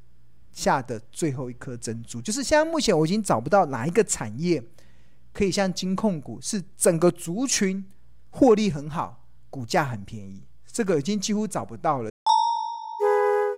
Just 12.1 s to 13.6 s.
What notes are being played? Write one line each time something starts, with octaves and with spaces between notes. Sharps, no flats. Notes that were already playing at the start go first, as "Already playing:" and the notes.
A5 A#5
G#4 B4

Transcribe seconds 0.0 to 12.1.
下的最后一颗珍珠，就是现在目前我已经找不到哪一个产业可以像金控股，是整个族群获利很好，股价很便宜，这个已经几乎找不到了。